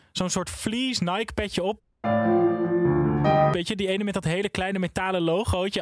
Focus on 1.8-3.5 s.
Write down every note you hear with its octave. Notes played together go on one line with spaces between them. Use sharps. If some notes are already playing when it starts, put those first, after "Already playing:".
A2 D5 F5
F3
F3
F3
D2
D3
G3 D#5 G5